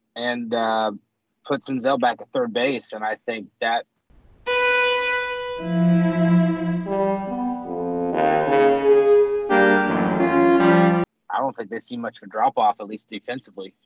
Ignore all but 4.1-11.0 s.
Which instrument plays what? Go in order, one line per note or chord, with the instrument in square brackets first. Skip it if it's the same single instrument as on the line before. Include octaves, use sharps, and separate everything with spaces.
[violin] B4
[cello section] F3 E4
[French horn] G3
B3
F2
D#2
C#3
G#4
[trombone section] G3 A#3 D4 G4
A1 F#2
C#4 F4
F3 G3